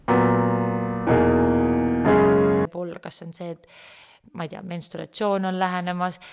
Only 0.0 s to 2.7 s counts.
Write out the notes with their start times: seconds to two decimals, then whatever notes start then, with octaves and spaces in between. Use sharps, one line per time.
0.08 A#2 F#3 B3
1.07 E2 B2 A#3 D#4 G#4
2.05 F#2 C#3 G#3 C#4 G#4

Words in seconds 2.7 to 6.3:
võib olla, kas see on see, et ma ei tea, menstruatsioon on lähenemas